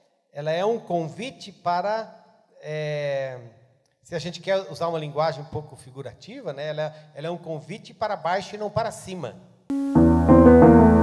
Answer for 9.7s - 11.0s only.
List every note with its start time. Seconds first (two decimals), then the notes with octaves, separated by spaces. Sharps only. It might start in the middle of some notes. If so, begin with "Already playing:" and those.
Already playing: C#4
9.95 E2
10.29 E2 C4
10.46 B3
10.62 E2 A#3
10.79 A3